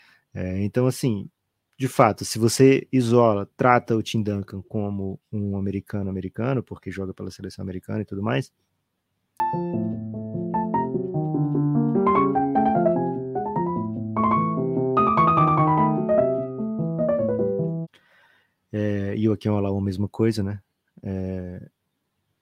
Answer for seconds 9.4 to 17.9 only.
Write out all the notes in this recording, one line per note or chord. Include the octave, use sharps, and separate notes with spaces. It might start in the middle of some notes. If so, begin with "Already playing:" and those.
Already playing: A5
F3
A2
A2
A3
F3
A3 A5
C3 A#5
F#3
D#3
D3
D3
A#3
G3
C6
C#3 C#6
C#3 G5
A3 G5
G5
F3 F5
E5
C3 G#5
C3
G#3 F#5
A5
F3 A#5
B5
A2
A2
A3 C#6
C6
C#6
E3
C3
C3
A3 D#6
D6
E3 C#6
D#6
D#3 D6
D6
D#3 C#6
B5
A3 B5
F#3
D#5
C3 E5
C3
A3
E3
A#3 D#5
D5
A2 C#5
B4
G3 B4
E3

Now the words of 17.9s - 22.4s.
é, e o Olawa a mesma coisa, né? É,